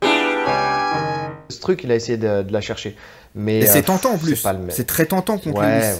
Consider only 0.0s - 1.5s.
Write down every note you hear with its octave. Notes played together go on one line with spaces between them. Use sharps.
G3 B3 D4 E4 F4 G#4
C#2 C#5 G#5
F#1 D#3